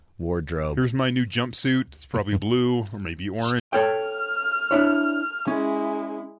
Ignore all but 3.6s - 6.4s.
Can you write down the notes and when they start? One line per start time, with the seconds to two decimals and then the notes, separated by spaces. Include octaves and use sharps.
3.73 A4 C#5 G5 F6
4.71 D4 E4 C#5
5.48 G#3 C#4 E4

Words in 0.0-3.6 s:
wardrobe. Here's my new jumpsuit. It's probably blue or maybe orange.